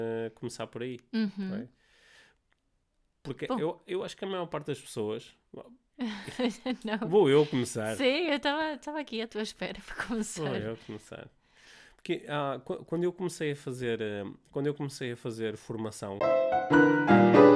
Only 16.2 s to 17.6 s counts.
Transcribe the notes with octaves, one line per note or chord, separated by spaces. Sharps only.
C5 E5
F#5
D3 E3 A#4 B5 F#6
A#2 D#3 G3 F5 G#5
C#4 D4 G4 G#4 B4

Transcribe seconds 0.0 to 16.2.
começar por aí. não é? Porque Bom. eu, eu acho que a maior parte das pessoas. Não. Vou eu começar. Sim, eu estava aqui à tua espera para começar. Vou eu começar. Porque ah, qu- quando eu comecei a fazer eh, quando eu comecei a fazer formação